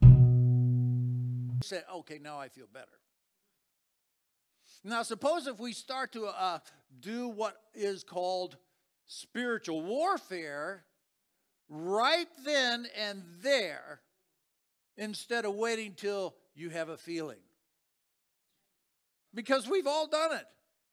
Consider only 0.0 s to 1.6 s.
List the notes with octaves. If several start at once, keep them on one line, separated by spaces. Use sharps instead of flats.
B2 B3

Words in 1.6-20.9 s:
say, okay, now I feel better. Now, suppose if we start to uh, do what is called spiritual warfare right then and there instead of waiting till you have a feeling. Because we've all done it.